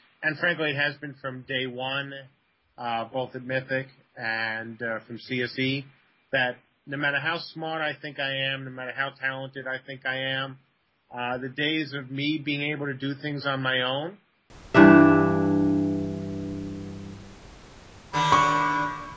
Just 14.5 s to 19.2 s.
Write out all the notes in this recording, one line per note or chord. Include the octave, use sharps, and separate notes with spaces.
G2 E3 D4 E5
D#2 D3 D4 B5
C#6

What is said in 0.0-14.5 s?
and frankly, it has been from day one uh, both at Mythic and uh, from CSE, that no matter how smart I think I am, no matter how talented I think I am, uh, the days of me being able to do things on my own